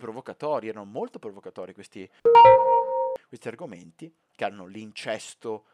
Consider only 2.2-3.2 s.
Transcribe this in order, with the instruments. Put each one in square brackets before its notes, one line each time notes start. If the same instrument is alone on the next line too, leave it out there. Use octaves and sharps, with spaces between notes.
[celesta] A#4
A#5
C5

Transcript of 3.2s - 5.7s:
questi argomenti, che hanno l'incesto,